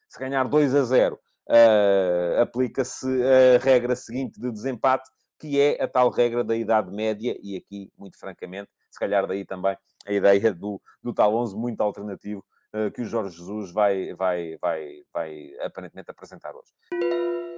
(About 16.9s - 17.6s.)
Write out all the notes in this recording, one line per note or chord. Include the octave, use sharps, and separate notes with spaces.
F4
B4
E5